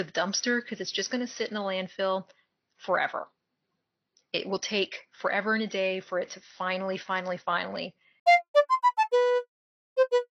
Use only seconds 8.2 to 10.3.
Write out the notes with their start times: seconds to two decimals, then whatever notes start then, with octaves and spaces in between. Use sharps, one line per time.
8.26 F5
8.55 D5
8.69 C6
8.83 B5
8.97 A5
9.12 B4
9.97 C5
10.11 B4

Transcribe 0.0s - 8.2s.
the dumpster because it's just going to sit in a landfill forever. It will take forever and a day for it to finally, finally, finally